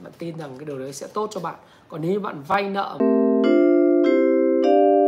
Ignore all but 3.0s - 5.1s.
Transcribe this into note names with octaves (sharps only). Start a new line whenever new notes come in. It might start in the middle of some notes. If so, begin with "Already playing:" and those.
Already playing: A3 C4 G4 A#4 E5
D4 F4 C5 E5
C4 E4 G4 C5
D4 G4 D5 F5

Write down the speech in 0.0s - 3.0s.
bạn tin rằng cái điều đấy sẽ tốt cho bạn. Còn nếu bạn vay nợ